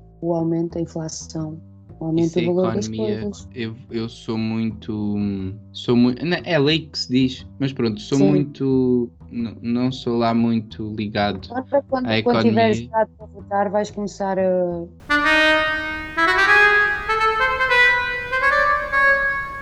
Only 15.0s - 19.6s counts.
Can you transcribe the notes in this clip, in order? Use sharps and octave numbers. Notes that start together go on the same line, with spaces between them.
D4
D#4
E4
F#4
G4
G#4
A4
A4
C5
C5
B4
C5
C#5
D5
C#5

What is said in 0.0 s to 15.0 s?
o aumento da inflação. O aumento do valor economia, das coisas. Eu, eu sou muito. Sou muito. É lei que se diz, mas pronto, sou Sim. muito. Não, sou lá muito ligado. Agora, quando, à quando tiveres estado para votar, vais começar a.